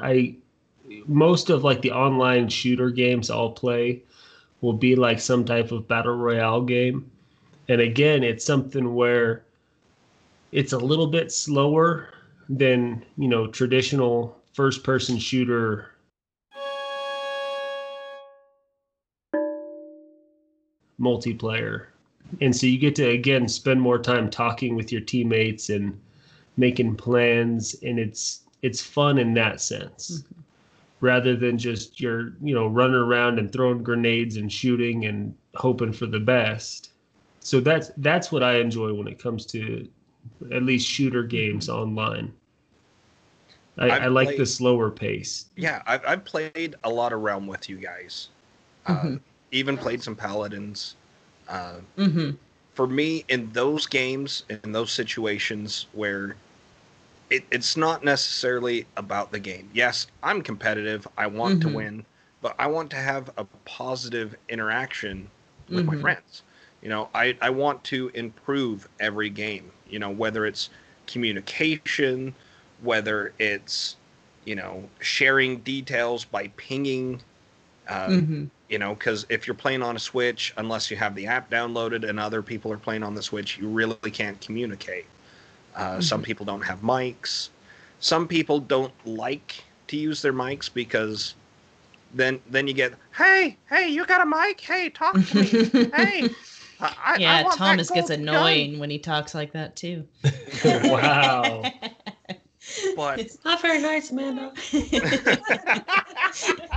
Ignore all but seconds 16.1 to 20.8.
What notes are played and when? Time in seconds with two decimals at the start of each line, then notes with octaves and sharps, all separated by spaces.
16.57 C#5 G#5
19.34 D#4 F4 D5